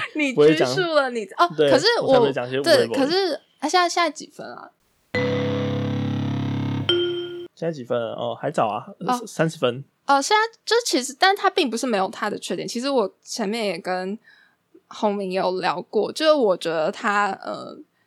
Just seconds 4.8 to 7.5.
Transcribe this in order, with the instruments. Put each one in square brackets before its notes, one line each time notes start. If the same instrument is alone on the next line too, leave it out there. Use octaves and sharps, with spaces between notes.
[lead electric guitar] G#2 C#3 [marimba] B4
[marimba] F4